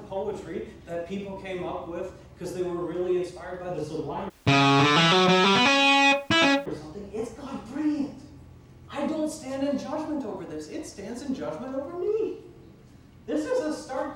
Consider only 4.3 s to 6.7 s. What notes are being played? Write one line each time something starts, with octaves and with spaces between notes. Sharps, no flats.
C#3
D3
E3
F#3
F#3
G3
B3
C#4
E4
C#4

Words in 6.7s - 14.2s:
or something. It's God breathed. I don't stand in judgment over this. It stands in judgment over me. This is a stark